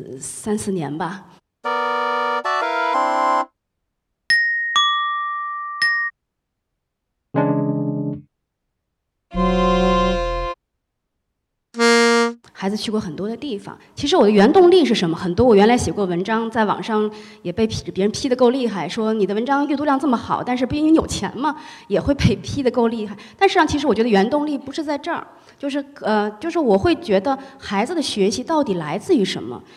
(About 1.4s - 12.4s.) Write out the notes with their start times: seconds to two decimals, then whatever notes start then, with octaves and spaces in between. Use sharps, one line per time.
1.65 B3 A#4 D5
2.45 F#4 D5 E5 A5
2.61 E4 A#4 B4 F5
2.94 C4 D4 E4 C6
4.30 A#6
4.76 D6
5.82 A#6
7.34 C#3 E3 G#3 C#4 D4
9.34 E1 F#3 F4 C5
11.77 A#3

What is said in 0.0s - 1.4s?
三四年吧。